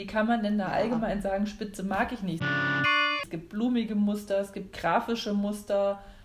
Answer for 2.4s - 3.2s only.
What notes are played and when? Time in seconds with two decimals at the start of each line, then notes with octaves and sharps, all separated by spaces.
2.42 C#3 F3 D4
2.84 D5 C#6 C7 D#7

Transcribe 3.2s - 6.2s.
Es gibt blumige Muster, es gibt grafische Muster.